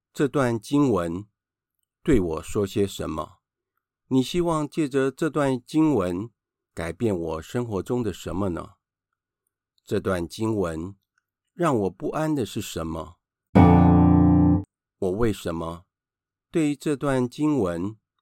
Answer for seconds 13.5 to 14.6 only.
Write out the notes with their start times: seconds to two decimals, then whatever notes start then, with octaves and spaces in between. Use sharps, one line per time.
13.55 F2 A#2 D3 B3 D4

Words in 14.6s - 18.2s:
我为什么对这段经文